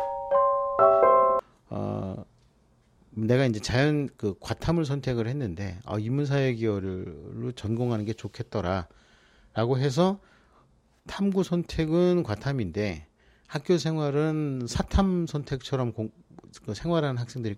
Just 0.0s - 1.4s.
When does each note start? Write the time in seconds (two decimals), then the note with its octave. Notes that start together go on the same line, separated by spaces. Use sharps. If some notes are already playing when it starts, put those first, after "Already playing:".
Already playing: C#5 G5 A#5
0.31 C#5 G5 C6
0.79 G4 C#5 E5 G5 C#6 E6
1.02 C5 C6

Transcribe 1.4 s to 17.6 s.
어, 내가 이제 자연 그 과탐을 선택을 했는데 아, 인문사회 계열로 전공하는 게 좋겠더라. 라고 해서 탐구 선택은 과탐인데 학교 생활은 사탐 선택처럼 공, 그 생활하는 학생들이